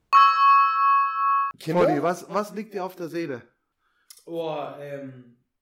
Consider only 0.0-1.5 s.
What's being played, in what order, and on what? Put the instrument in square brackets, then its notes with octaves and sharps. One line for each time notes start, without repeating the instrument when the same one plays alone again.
[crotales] C#6 E6 G#6